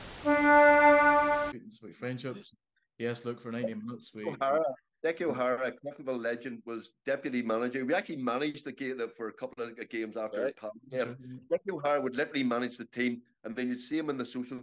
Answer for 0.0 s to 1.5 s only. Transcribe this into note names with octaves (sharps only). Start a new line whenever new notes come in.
D4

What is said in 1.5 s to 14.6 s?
It's about friendships. Yes, look for ninety minutes. We, O'Hara, Dickie O'Hara, Cliftonville legend, was deputy manager. We actually managed the game for a couple of games after right. yeah. Dickie O'Hara would literally manage the team, and then you'd see him in the social